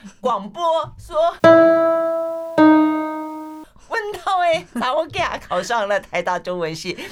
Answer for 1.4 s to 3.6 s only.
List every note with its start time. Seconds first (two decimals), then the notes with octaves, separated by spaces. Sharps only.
1.44 E4
2.58 D#4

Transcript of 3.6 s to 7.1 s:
：“温涛哎，查某囝考上了台大中文系。”